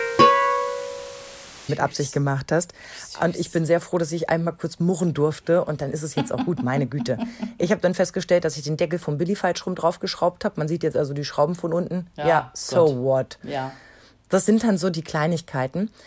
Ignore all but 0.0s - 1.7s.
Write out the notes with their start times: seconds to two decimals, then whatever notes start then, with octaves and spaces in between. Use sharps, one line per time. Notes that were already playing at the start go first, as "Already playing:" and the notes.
Already playing: A#4 C5
0.19 B4 C#5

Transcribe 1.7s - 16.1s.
mit Absicht gemacht hast. Und ich bin sehr froh, dass ich einmal kurz murren durfte und dann ist es jetzt auch gut, meine Güte. Ich habe dann festgestellt, dass ich den Deckel vom Billy falsch rum draufgeschraubt habe. Man sieht jetzt also die Schrauben von unten. Ja, Ja, so Gott. what. Ja. Das sind dann so die Kleinigkeiten.